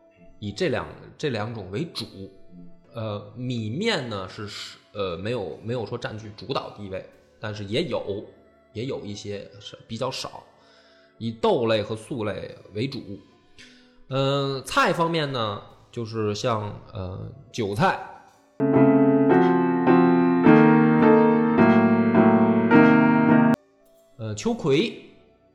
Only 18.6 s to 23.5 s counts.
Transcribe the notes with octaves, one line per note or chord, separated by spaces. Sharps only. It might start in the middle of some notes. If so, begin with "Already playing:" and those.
Already playing: C#3 A3 C4
C#3 A3 C4
F3 C4 F#4
F3 C4 F#4
D#3 A#3 D#4 A4
D#3 A#3 D#4 A4
A2 F#3 A#3
A2 F#3 A#3
C3 D#3 A#3 D#4 A#4
C3 D#3 A#3 D#4 A#4